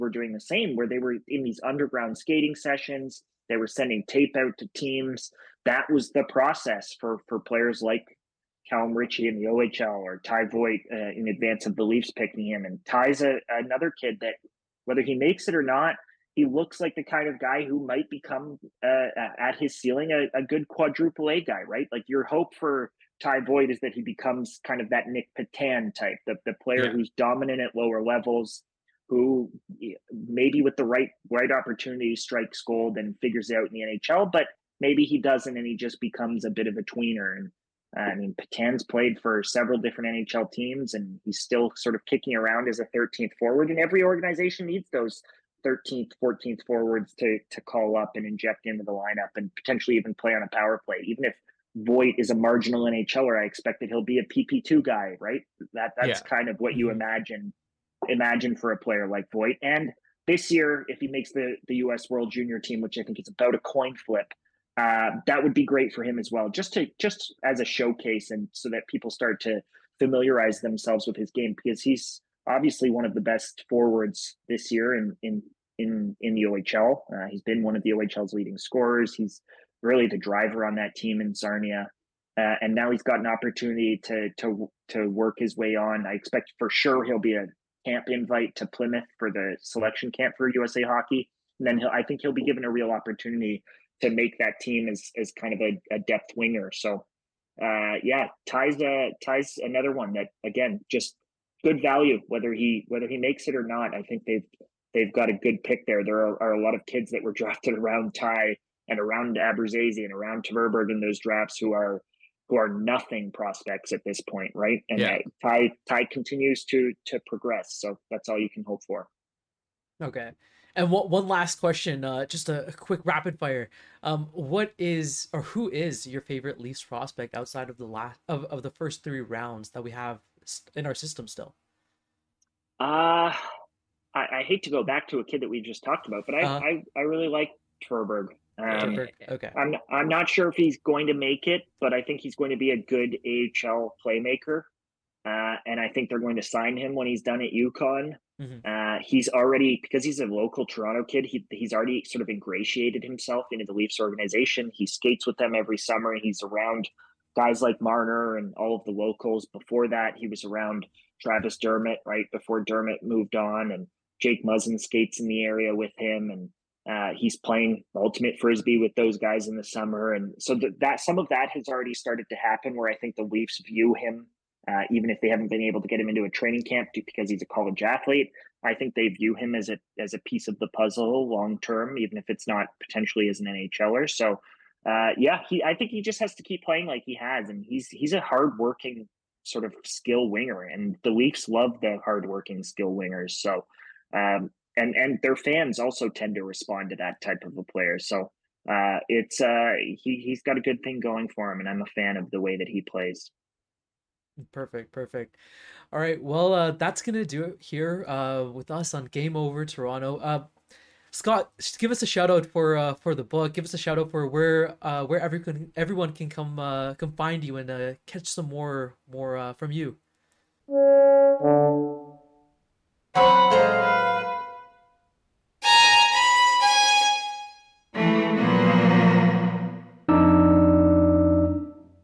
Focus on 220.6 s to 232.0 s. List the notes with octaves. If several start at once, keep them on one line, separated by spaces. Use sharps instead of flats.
C#4
D3
F#3 C4 F#5 B5
A2 G#3 C5 F5 A#5
B4
G#5 A#5
B5
G#5
E3 G#3 A3
A#2 F3 F#3 A#3 B3
F2 D4 D#4 D5 E6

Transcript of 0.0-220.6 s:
were doing the same where they were in these underground skating sessions. They were sending tape out to teams. That was the process for for players like Calum Ritchie in the OHL or Ty Voit uh, in advance of the Leafs picking him. And Ty's a, another kid that, whether he makes it or not, he looks like the kind of guy who might become uh, at his ceiling a, a, good quadruple A guy, right? Like your hope for Ty Voit is that he becomes kind of that Nic Petan type, the, the player yeah. who's dominant at lower levels, who maybe with the right right opportunity strikes gold and figures it out in the NHL, but maybe he doesn't and he just becomes a bit of a tweener. And I mean, Petan's played for several different NHL teams, and he's still sort of kicking around as a 13th forward. And every organization needs those 13th, 14th forwards to to call up and inject into the lineup, and potentially even play on a power play. Even if Voit is a marginal NHLer, I expect that he'll be a PP2 guy, right? That that's yeah. kind of what you mm-hmm. imagine imagine for a player like Voit. And this year, if he makes the the U.S. World Junior team, which I think is about a coin flip uh, that would be great for him as well, just to just as a showcase and so that people start to familiarize themselves with his game because he's obviously one of the best forwards this year in in in in the OHL. Uh, he's been one of the OHL's leading scorers. He's really the driver on that team in Sarnia. Uh, and now he's got an opportunity to to to work his way on. I expect for sure he'll be a camp invite to Plymouth for the selection camp for USA Hockey. And then I think he'll be given a real opportunity to make that team as as kind of a, a depth winger. So uh, yeah, Ty's uh, Ty's another one that again just good value whether he whether he makes it or not. I think they've they've got a good pick there. There are, are a lot of kids that were drafted around Ty and around Abruzzese and around Tverberg in those drafts who are who are nothing prospects at this point, right? And yeah. Ty Ty continues to to progress. So that's all you can hope for. Okay. And what, one last question, uh, just a, a, quick rapid fire. Um, what is or who is your favorite Leafs prospect outside of the last of, of the first three rounds that we have in our system still? Uh I, I hate to go back to a kid that we just talked about, but I uh-huh. I, I really like Tverberg. Um, okay. I'm I'm not sure if he's going to make it, but I think he's going to be a good AHL playmaker. Uh, and I think they're going to sign him when he's done at UConn. Mm-hmm. Uh, he's already because he's a local Toronto kid. He, he's already sort of ingratiated himself into the Leafs organization. He skates with them every summer. He's around guys like Marner and all of the locals. Before that, he was around Travis Dermott. Right before Dermott moved on, and Jake Muzzin skates in the area with him, and uh, he's playing ultimate frisbee with those guys in the summer. And so th- that some of that has already started to happen. Where I think the Leafs view him uh, even if they haven't been able to get him into a training camp because he's a college athlete. I think they view him as a as a piece of the puzzle long term, even if it's not potentially as an NHLer. So, uh, yeah, he I think he just has to keep playing like he has, and he's he's a hardworking sort of skill winger, and the Leafs love the hardworking skill wingers. So, um, and and their fans also tend to respond to that type of a player. So. Uh, it's uh, he he's got a good thing going for him, and I'm a fan of the way that he plays. Perfect, perfect. All right, well, uh, that's gonna do it here uh, with us on Game Over Toronto. Uh, Scott, give us a shout out for uh, for the book. Give us a shout out for where uh, where everyone everyone can come uh, come find you and uh, catch some more more uh, from you.